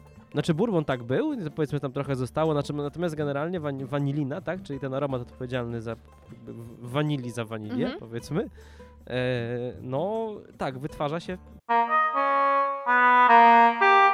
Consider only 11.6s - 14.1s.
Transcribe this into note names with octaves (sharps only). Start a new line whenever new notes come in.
A#3
D#5
C#4
B3
A#3
G4